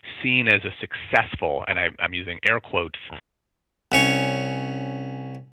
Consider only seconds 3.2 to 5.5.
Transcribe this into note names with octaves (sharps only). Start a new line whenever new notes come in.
C2 C#4 C#5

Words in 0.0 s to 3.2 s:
seen as a successful, and I, am using air quotes,